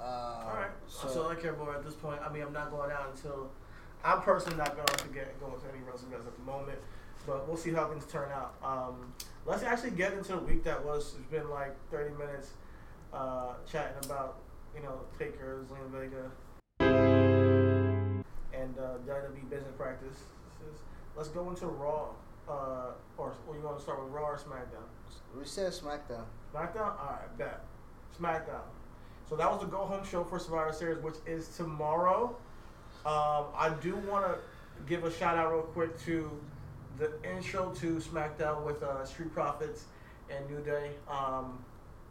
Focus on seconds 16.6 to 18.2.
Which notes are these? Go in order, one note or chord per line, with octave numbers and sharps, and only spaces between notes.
G2 C3 E4 G#4 C5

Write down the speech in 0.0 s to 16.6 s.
Uh, All right. So, So, I care more at this point. I mean, I'm not going out until I'm personally not going to get going to any wrestling events at the moment, but we'll see how things turn out. Um, let's actually get into the week that was. It's been like 30 minutes uh, chatting about you know Taker, Zelina Vega,